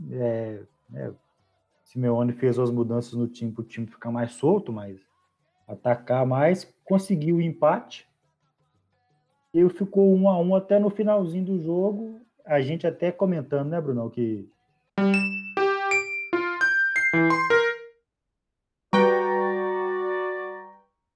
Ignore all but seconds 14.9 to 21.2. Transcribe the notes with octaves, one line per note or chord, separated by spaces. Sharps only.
G3
E7
G4
D7
F4
G6
C7
E3
C6
A#4
G3 F#4 B4 D5 G5 A#5 C#6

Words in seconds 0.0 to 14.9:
é, é, Simeone fez as mudanças no time para o time ficar mais solto, mais atacar mais, conseguiu o empate. E ficou um a um até no finalzinho do jogo. A gente até comentando, né, Bruno, que